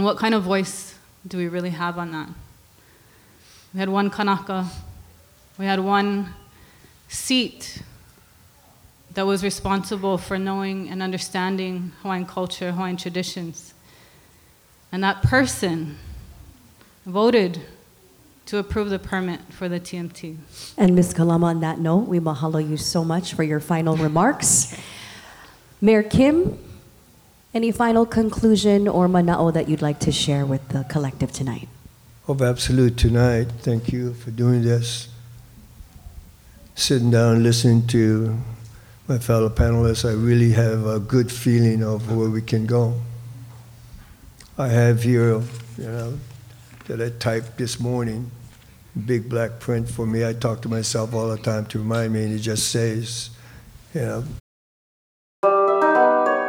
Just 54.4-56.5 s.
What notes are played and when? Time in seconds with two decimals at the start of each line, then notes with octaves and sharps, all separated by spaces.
55.43 G3
55.68 E5
55.81 D#4
55.95 B3
56.26 C#5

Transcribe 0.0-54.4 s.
what kind of voice do we really have on that? We had one Kanaka, we had one seat that was responsible for knowing and understanding Hawaiian culture, Hawaiian traditions. And that person voted to approve the permit for the TMT. And Ms. Kalama, on that note, we mahalo you so much for your final remarks. Mayor Kim, any final conclusion or manao that you'd like to share with the collective tonight? Of absolute tonight, thank you for doing this. Sitting down, listening to my fellow panelists, I really have a good feeling of where we can go. I have here, you know, that I typed this morning, big black print for me. I talk to myself all the time to remind me, and it just says, you know,